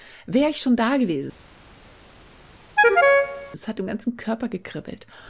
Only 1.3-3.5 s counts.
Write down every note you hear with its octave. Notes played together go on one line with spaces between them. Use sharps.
G#5
A#4
G4
F5
C#5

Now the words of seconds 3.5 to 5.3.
Es hat im ganzen Körper gekribbelt.